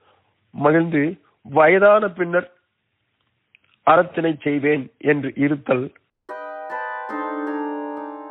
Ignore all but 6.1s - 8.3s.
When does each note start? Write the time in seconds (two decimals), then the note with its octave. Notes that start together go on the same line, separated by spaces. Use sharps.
6.29 B4 D#5 G5
6.70 B4 C5 G5 A5
7.09 D4 D#4 A4 C5
7.46 D5 G#5 A#5
7.97 D#4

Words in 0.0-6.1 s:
மகிழ்ந்து வயதான பின்னர் அறத்தினை செய்வேன் என்று இருத்தல்